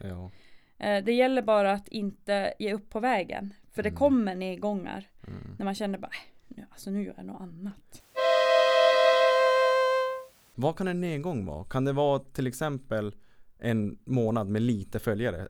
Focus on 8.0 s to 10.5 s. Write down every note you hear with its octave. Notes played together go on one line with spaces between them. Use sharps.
C5 D#5 E5